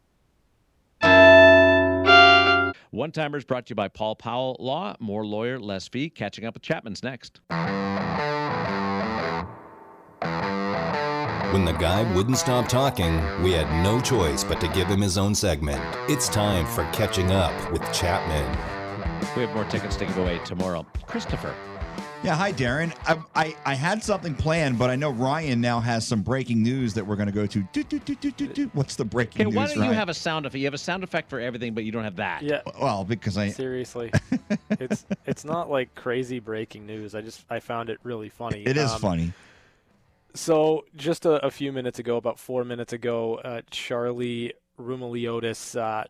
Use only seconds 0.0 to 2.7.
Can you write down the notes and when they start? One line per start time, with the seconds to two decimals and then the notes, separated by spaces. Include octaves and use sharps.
1.03 F#2 E4 A5
2.05 G4 F5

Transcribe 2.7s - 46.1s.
One timers brought to you by Paul Powell Law. More lawyer, less fee. Catching up with Chapman's next. When the guy wouldn't stop talking, we had no choice but to give him his own segment. It's time for Catching Up with Chapman. We have more tickets to give away tomorrow. Christopher. Yeah, hi, Darren. I, I, I had something planned, but I know Ryan now has some breaking news that we're going to go to. Do, do, do, do, do, do. What's the breaking Hey, news, why don't you Ryan? have a sound effect? You have a sound effect for everything, but you don't have that. Yeah. Well, because I Seriously, it's it's not like crazy breaking news. I just I found it really funny. it is Um, funny. So just a, a few minutes ago, about four minutes ago, uh, Charlie Roumeliotis uh,